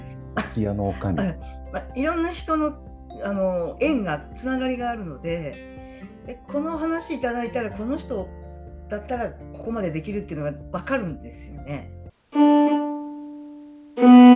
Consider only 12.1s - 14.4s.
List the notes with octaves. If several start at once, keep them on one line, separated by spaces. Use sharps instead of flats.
D4
B3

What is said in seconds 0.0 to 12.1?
空き家の女将。はいまあ、いろんな人のあの縁がつながりがあるのでえこの話いただいたらこの人だったらここまでできるっていうのが分かるんですよね。